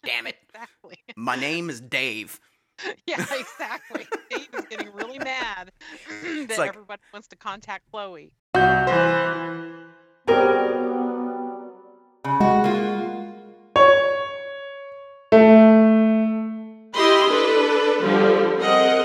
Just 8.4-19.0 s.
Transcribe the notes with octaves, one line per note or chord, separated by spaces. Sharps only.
C2 F#4 G6
E3 C5
F#3 G3 B3 C4 G4 G#4 A#4 D5
C#3
G#3 F#4
A#3 F4
C#5
A3
E4 G4 D#5 B5 C6
D4 A4 B4
D3 F3 G3
C4 G#4 A#4 D#5 F#5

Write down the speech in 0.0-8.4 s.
Damn it. exactly. My name is Dave. yeah, exactly. Is getting really mad that like, everybody wants to contact Chloe.